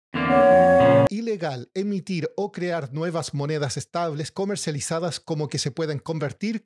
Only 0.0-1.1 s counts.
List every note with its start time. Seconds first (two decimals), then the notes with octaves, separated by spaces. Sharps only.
0.14 E2 D3 A#3 C4
0.28 C#5 F#5
0.51 F2
0.80 A#2 C#3 F3